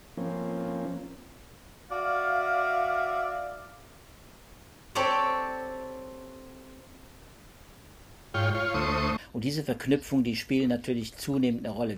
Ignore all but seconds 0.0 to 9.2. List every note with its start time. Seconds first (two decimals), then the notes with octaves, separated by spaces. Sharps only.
0.17 F3 A#3 C4 C#4
1.91 F#4 D5 E5 F5
4.95 C4 G4 A4 C#5 D5
8.34 G#2 F4 C#5 G5
8.55 F4 C#5
8.74 D2 A3 C5 C#6 D#6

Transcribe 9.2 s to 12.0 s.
Und diese Verknüpfung, die spielen natürlich zunehmend eine Rolle.